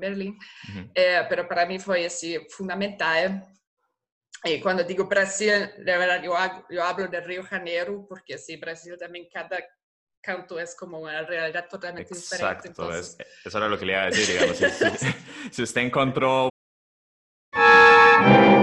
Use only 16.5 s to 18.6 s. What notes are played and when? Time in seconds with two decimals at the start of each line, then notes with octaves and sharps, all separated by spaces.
17.58 A#4 G#5 A5 C#6 E6 A6
18.22 D#2 C3 E3 G3 G#3 G5